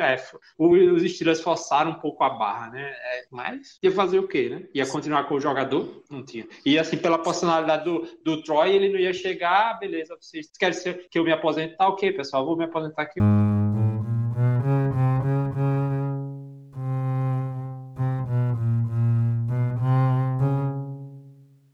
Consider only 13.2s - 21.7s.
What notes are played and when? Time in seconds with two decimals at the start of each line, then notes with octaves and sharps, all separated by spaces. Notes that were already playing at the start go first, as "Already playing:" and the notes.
Already playing: G#2
13.73 A2
14.04 A#2
14.34 B2
14.64 C#3
14.95 C3
15.24 C#3
15.55 C#3
16.77 C3
17.98 C3
18.28 B2
18.58 A#2
18.88 A#2
19.49 B2
19.80 C3
20.40 C#3